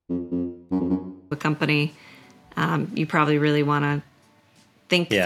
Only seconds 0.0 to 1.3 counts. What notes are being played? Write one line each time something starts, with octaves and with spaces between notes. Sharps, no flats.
F2
F2
F#2
F2
F#2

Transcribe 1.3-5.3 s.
a company, um, you probably really want to think yeah.